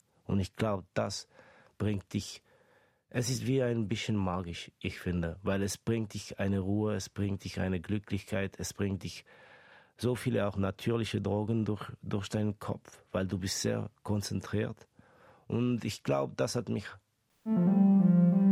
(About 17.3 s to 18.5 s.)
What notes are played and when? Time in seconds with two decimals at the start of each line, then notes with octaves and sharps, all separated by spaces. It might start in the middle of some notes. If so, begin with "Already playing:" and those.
17.45 A3
17.56 F3
17.67 G3
17.99 F3
18.32 G3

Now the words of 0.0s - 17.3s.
Und ich glaube, das bringt dich es ist wie ein bisschen magisch, ich finde, weil es bringt dich eine Ruhe, es bringt dich eine Glücklichkeit, es bringt dich so viele auch natürliche Drogen durch, durch deinen Kopf, weil du bist sehr konzentriert. Und ich glaube, das hat mich